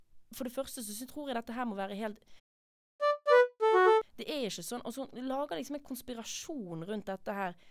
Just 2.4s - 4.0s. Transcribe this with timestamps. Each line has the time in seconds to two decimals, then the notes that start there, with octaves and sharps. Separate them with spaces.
3.01 D5
3.27 D5
3.31 B4
3.62 A4
3.74 F#4
3.86 A4